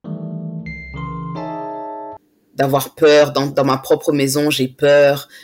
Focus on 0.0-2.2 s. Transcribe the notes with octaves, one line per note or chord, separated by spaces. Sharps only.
D#3 E3 G3 A3
C2 C7
C#3 E3 A#4 C6
D#4 G#4 C#5 E5 G#5 A5